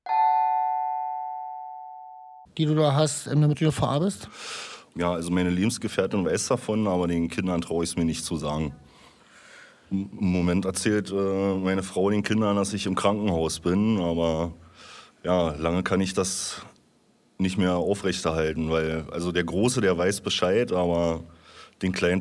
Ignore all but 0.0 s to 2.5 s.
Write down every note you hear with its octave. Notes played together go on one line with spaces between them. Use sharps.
F#5 A5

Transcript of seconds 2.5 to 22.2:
die du da hast, ähm, damit du JVA bist? Ja, also meine Lebensgefährtin weiß davon, aber den Kindern traue ich es mir nicht zu sagen. Im Moment erzählt äh, meine Frau den Kindern, dass ich im Krankenhaus bin, aber ja, lange kann ich das nicht mehr aufrechterhalten, weil also der Große, der weiß Bescheid, aber den Kleinen